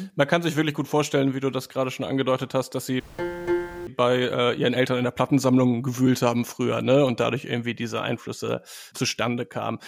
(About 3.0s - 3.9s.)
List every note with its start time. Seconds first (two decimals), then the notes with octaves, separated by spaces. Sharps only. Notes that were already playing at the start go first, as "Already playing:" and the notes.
3.19 F3
3.47 F3